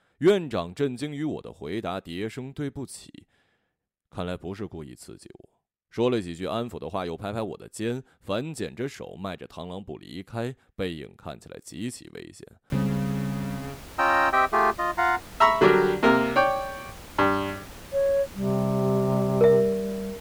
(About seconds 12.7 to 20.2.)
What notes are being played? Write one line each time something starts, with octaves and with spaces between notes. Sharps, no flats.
C#2 C#3 G3 C4
C#4 F4 D#5 G5 A#5 E6
C4 G4 D#5 E5 G5
A3 F4 G4 G#4
F4 D#5
F4 F5 F#5 A#5
E5 A#5 B5 C#6 E6
D3 F#3 G3 D4 G4 A#4
C3 A#3 A#4
C#5 D5 G5
G2
C#5
C3 G3
A#4 E5